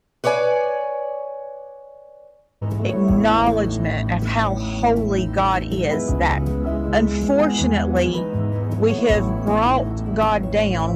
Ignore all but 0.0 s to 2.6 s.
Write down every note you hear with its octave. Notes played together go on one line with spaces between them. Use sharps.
B4 C#5 D5 F5 G#5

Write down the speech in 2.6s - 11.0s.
acknowledgement of how holy God is that unfortunately we have brought God down.